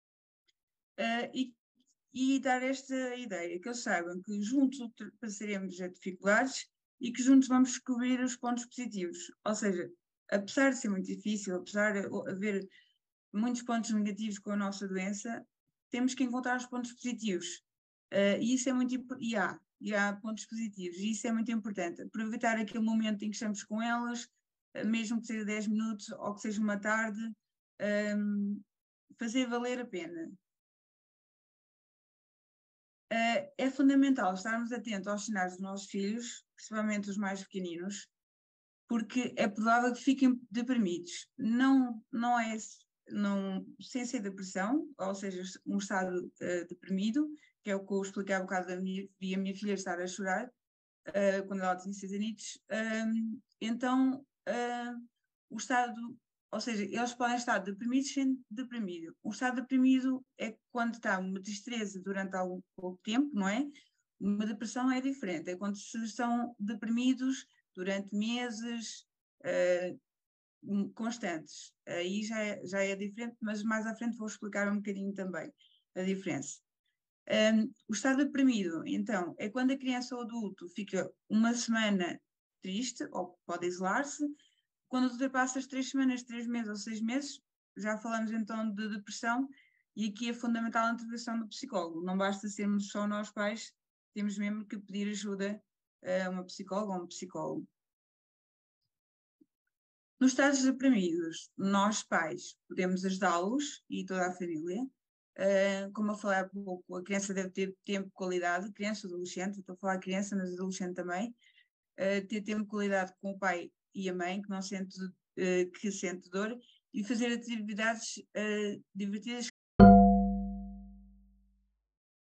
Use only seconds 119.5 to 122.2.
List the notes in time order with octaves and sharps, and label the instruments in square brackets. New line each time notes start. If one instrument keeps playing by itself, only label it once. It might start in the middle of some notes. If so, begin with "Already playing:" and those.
[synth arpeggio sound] G#1 G3 B4 F5